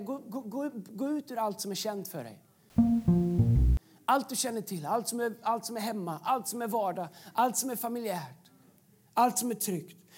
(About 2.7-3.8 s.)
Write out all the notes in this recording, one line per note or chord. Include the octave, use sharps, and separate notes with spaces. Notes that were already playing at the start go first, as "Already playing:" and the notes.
A#3
F3
A#2
B1